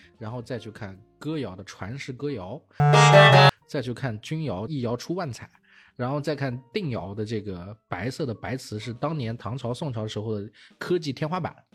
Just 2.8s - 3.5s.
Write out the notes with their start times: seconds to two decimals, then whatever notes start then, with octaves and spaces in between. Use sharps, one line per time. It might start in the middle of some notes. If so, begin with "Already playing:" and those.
Already playing: D3
2.93 G#3 A#3
3.13 G3 A3
3.28 C3
3.32 C#3 F#3 G#3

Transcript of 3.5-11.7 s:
再去看钧窑一窑出万彩，然后再看定窑的这个白色的白瓷是当年唐朝宋朝时候的科技天花板，